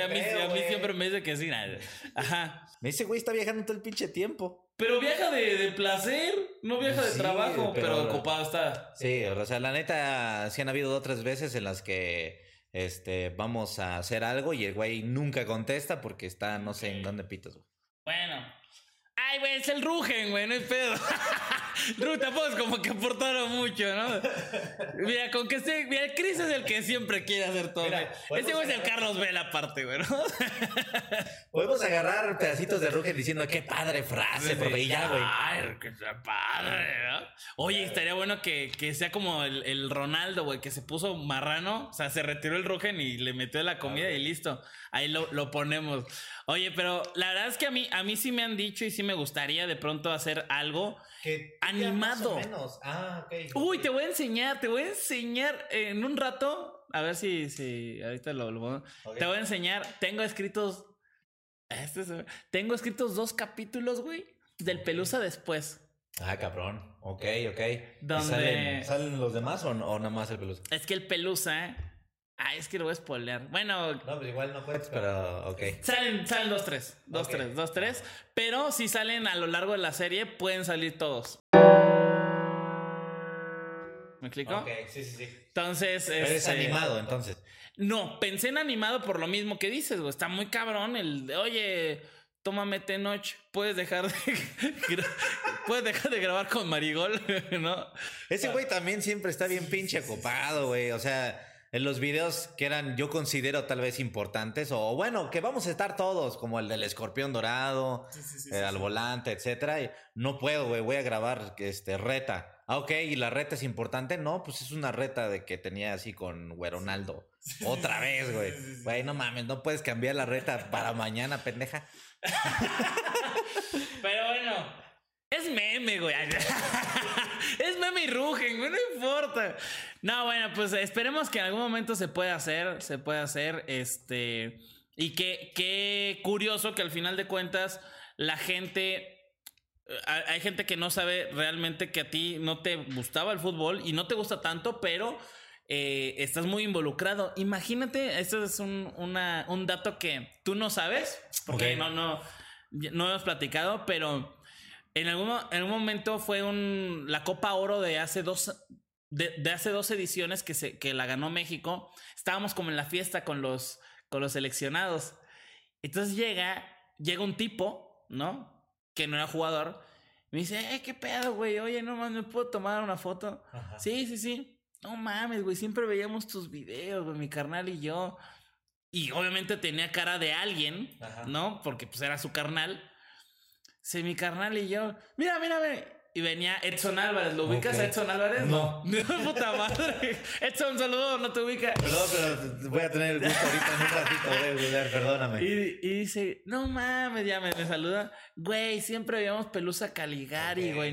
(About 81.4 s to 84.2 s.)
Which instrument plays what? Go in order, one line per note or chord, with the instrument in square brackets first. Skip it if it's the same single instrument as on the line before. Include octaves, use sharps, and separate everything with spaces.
[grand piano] E3 F#3 [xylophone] B4 D5 G5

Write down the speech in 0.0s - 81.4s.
Yo A mí, creo, a mí siempre me dice que sí. nada. Ajá. Ese güey está viajando todo el pinche tiempo. Pero viaja de, de placer, no viaja de Sí, trabajo, pero, pero- ocupado está. Sí, o sea, la neta, sí han habido dos o tres veces en las que este, vamos a hacer algo y el güey nunca contesta porque está no sé en dónde pitos, güey. Bueno. Ay, güey, es el Rugen, güey, no es pedo. Ru, tampoco es como que aportaron mucho, ¿no? Mira, con que esté. Mira, el Chris es el que siempre quiere hacer todo. Mira. Ese güey es el Carlos Vela aparte, güey, ¿no? Podemos agarrar pedacitos de Rugen diciendo qué padre frase, profe, y ya, güey. Ay, sea padre, ¿no? Oye, estaría bueno que, que sea como el, el Ronaldo, güey, que se puso marrano, o sea, se retiró el Rugen y le metió la comida y listo. Ahí lo, lo ponemos. Oye, pero la verdad es que a mí, a mí sí me han dicho y sí me gustaría de pronto hacer algo. Que Animado. más o menos. Ah. Uy, te voy a enseñar, te voy a enseñar en un rato. A ver si, si ahorita lo, lo-. Te voy a enseñar. Tengo escritos. Este es- tengo escritos dos capítulos, güey. Del Pelusa después. Ah, cabrón. Ok, ok. Donde- ¿Salen, salen los demás o, o nada más el pelusa? Es que el Pelusa. Es que lo voy a spoilear. Bueno, No, pues igual no puedes, pero ok. salen, salen dos, tres. Dos, tres, dos, tres. Pero si salen a lo largo de la serie, pueden salir todos.